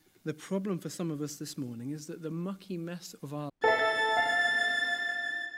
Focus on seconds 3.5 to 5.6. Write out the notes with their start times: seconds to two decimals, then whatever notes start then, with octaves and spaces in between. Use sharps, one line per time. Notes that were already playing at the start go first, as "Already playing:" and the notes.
3.64 A4 E5 A6
4.17 F5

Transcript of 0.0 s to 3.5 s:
the problem for some of us this morning, is that the mucky mess of our